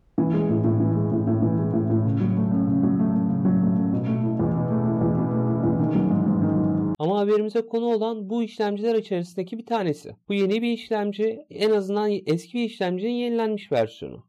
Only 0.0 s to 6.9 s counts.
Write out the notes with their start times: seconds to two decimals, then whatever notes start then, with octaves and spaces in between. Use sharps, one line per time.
0.18 E3
0.34 G#3
0.49 A2
0.64 A2
0.80 E3
0.96 G#3
1.11 A2
1.27 A2
1.42 E3
1.59 G#3
1.73 A2
1.90 A2
2.05 C#3
2.21 F#3
2.37 A3
2.51 F#2
2.67 C#3
2.83 F#3
2.99 A3
3.15 F#2
3.29 C#3
3.45 F#3
3.61 A3
3.76 F#2
3.93 B2
4.07 A3
4.23 E4
4.39 E2
4.55 B2
4.70 A3
4.85 E4
5.01 E2
5.17 B2
5.32 A3
5.49 E4
5.63 E2
5.79 D#3
5.95 F#3
6.11 G#2
6.26 G#2
6.42 D#3
6.57 F#3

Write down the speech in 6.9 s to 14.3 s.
Ama haberimize konu olan bu işlemciler içerisindeki bir tanesi. Bu yeni bir işlemci en azından eski bir işlemcinin yenilenmiş versiyonu.